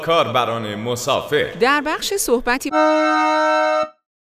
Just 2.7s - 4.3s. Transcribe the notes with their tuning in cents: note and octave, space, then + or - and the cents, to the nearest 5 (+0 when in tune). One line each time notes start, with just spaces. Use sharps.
D#4 -10 F#5 +0 E6 +15